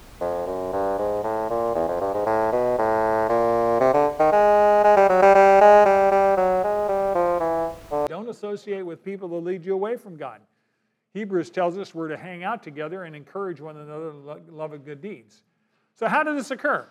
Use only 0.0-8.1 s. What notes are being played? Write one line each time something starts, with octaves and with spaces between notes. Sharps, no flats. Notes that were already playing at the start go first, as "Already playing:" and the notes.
F2
F#2
G2
G#2
A2
A#2
E2
F2
G2
G#2
A2
B2
A2
A#2
C3
D3
D#3
G#3
G#3
G3
F#3
G3
G3
G#3
G3
G3
F#3
G#3
G3
F3
E3
D3